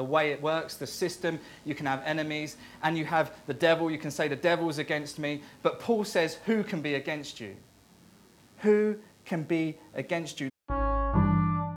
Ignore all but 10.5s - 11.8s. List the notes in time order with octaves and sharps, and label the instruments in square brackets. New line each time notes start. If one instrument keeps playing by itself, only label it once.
[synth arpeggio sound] G#1 [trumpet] C#4
[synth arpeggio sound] G2 E3 G3 [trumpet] D4